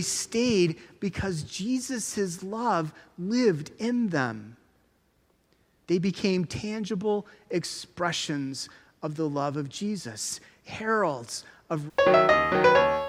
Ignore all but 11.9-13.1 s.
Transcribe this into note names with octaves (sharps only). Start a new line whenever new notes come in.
C#5
D#3 F#3
E5
D#2 D#5
D#3 F#3
B4
D#2 C#5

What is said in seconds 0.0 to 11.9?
stayed because Jesus' love lived in them. They became tangible expressions of the love of Jesus, heralds of